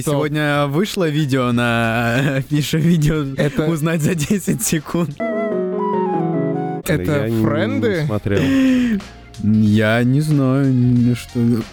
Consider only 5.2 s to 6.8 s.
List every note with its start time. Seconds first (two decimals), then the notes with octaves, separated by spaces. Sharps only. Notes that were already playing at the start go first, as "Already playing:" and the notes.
Already playing: A#3 B3 D#4 E4 E5
5.32 G#3
5.51 F#3 D#5
5.72 G#3
5.79 B5
5.93 F#3 A#5
6.06 G#5
6.13 E3
6.20 F#5
6.33 C#3 E5
6.54 F#5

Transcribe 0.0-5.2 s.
стоп. Сегодня вышло видео на афише видео Это- узнать за 10 секунд.